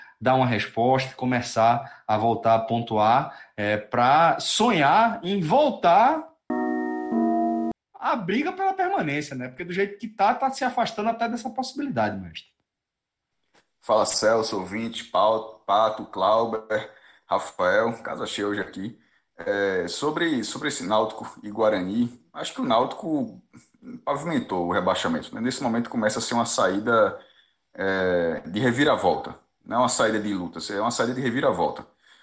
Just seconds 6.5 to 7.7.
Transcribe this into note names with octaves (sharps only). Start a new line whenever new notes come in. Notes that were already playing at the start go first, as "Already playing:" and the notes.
Already playing: B3 D#4 F#4 D#5
A#3 E4 G#4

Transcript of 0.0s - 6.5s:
dar uma resposta, começar a voltar a pontuar é, para sonhar em voltar